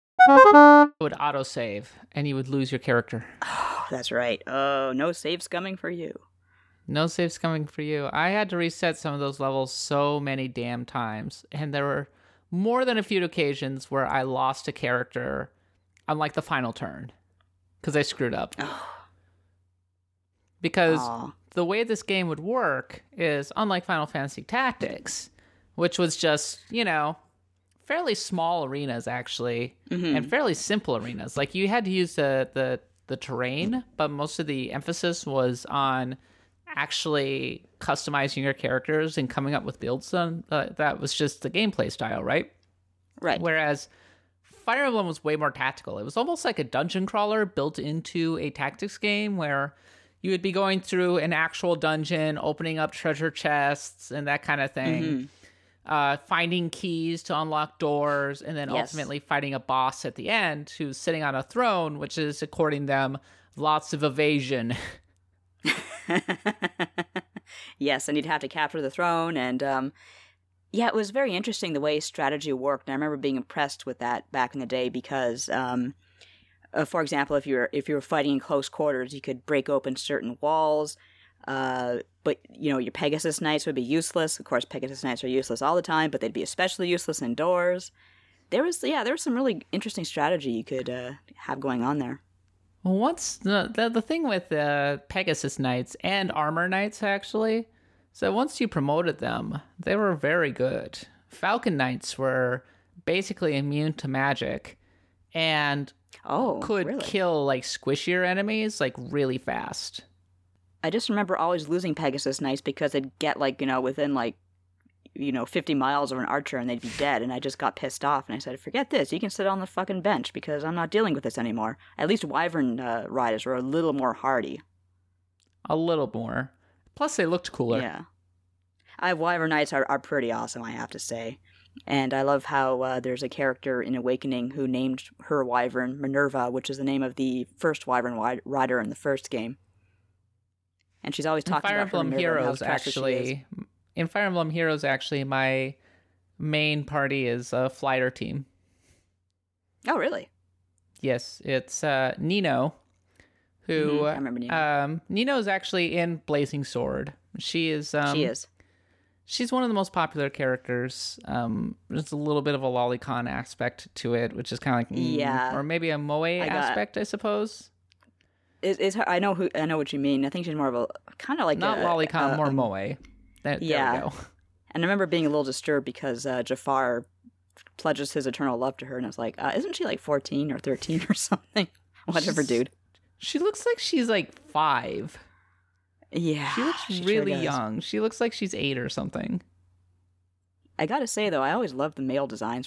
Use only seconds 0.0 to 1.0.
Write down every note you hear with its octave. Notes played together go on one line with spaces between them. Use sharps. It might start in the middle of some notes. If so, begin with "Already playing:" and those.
F#5
C#4
C5
G#4
D4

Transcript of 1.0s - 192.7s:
would autosave and you would lose your character. Oh, that's right. Oh, no saves coming for you. No saves coming for you. I had to reset some of those levels so many damn times, and there were more than a few occasions where I lost a character on like the final turn because I screwed up. because Aw. the way this game would work is unlike Final Fantasy Tactics, which was just, you know, fairly small arenas actually and fairly simple arenas. Like you had to use the the the terrain, but most of the emphasis was on actually customizing your characters and coming up with builds on uh, that was just the gameplay style, right? Right. Whereas Fire Emblem was way more tactical. It was almost like a dungeon crawler built into a tactics game where you would be going through an actual dungeon, opening up treasure chests and that kind of thing, uh, finding keys to unlock doors, and then Yes. ultimately fighting a boss at the end who's sitting on a throne, which is, according to them, lots of evasion. Yes, and you'd have to capture the throne, and um, yeah, it was very interesting the way strategy worked. And I remember being impressed with that back in the day because, um, uh, for example, if you're if you were fighting in close quarters, you could break open certain walls. Uh, but you know, your Pegasus Knights would be useless. Of course, Pegasus Knights are useless all the time, but they'd be especially useless indoors. There was yeah, there was some really interesting strategy you could uh, have going on there. Well, once the the, the thing with uh, Pegasus Knights and Armor Knights actually, so once you promoted them, they were very good. Falcon Knights were basically immune to magic, and Oh, could really? kill like squishier enemies like really fast. I just remember always losing Pegasus Knights because they'd get like, you know, within like, you know, 50 miles of an archer and they'd be dead. And I just got pissed off and I said, forget this. You can sit on the fucking bench because I'm not dealing with this anymore. At least Wyvern uh, riders were a little more hardy. A little more. Plus, they looked cooler. Yeah. I Wyvern Knights are, are pretty awesome, I have to say. And I love how uh, there's a character in Awakening who named her Wyvern Minerva, which is the name of the first Wyvern wi- rider in the first game. And she's always talking Fire about Emblem Minerva and how Heroes, actually, in Fire Emblem Heroes, actually, my main party is a flighter team. Oh, really? Yes, it's uh, Nino, who Mhm, I remember Nino. Um, Nino is actually in Blazing Sword. She is. Um, she is. She's one of the most popular characters. Um, there's a little bit of a lolicon aspect to it, which is kind of like mm, Yeah. or maybe a moe I aspect, I suppose. Is, is her, I know who I know what you mean. I think she's more of a kind of like Not a, more a- moe. There, yeah. there we go. And I remember being a little disturbed because uh, Jaffar pledges his eternal love to her, and I was like, uh, "Isn't she like fourteen or thirteen or something?" Whatever, She's- dude. She looks like she's like five. Yeah, She looks she really does. young. She looks like she's eight or something. I gotta say though, I always loved the male designs